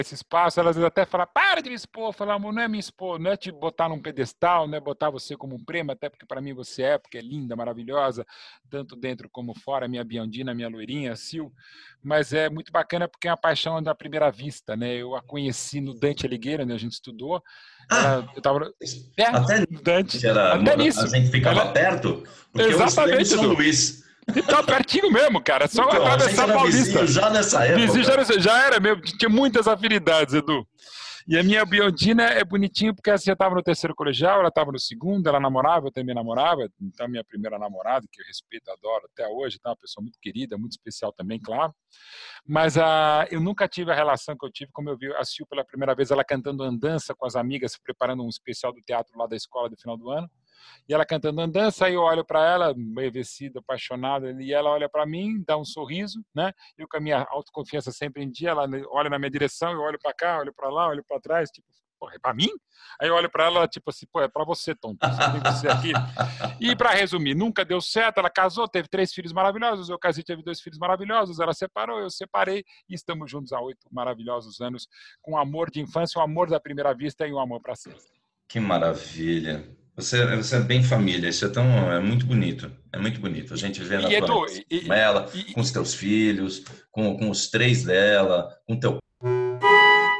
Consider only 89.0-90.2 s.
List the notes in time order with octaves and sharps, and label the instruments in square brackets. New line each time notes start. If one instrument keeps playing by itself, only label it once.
[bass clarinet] B2
[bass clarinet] G#4 [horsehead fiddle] B5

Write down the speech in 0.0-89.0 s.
esse espaço. Elas até falam, para de me expor. Falar, não é me expor, não é te botar num pedestal, não é botar você como um prêmio, até porque para mim você é, porque é linda, maravilhosa, tanto dentro como fora, minha biondina, minha loirinha, a Sil. Mas é muito bacana porque é uma paixão da primeira vista, né? Eu a conheci no Dante Alighieri, onde a gente estudou. Ah, eu tava é, até Dante. Era, até nisso. A gente ficava Ela... perto, porque Exatamente, eu São Luís. Então, pertinho mesmo, cara. Só então, atravessar a Paulista. já nessa época. Vizinho já, já, era mesmo. Tinha muitas afinidades, Edu. E a minha Biondina é bonitinho porque assim, eu estava no terceiro colegial, ela estava no segundo, ela namorava, eu também namorava. Então, minha primeira namorada, que eu respeito, adoro até hoje, tá? Uma pessoa muito querida, muito especial também, claro. Mas uh, eu nunca tive a relação que eu tive, como eu vi a Sil pela primeira vez, ela cantando andança com as amigas, preparando um especial do teatro lá da escola do final do ano e ela cantando andança, aí eu olho para ela, vestida, apaixonada, e ela olha para mim, dá um sorriso, né? Eu com a minha autoconfiança sempre em dia, ela olha na minha direção, eu olho para cá, olho para lá, olho para trás, tipo, é para mim? Aí eu olho para ela, tipo assim, pô, é para você, tonto, você tem aqui. E para resumir, nunca deu certo, ela casou, teve três filhos maravilhosos, eu casei, teve dois filhos maravilhosos, ela separou, eu separei, e estamos juntos há oito maravilhosos anos, com amor de infância, o amor da primeira vista e o amor para sempre. Que maravilha. Você, você é bem família, isso é tão é muito bonito, é muito bonito. A gente vê na Edu, com ela, e, com os teus filhos, com, com os três dela, com teu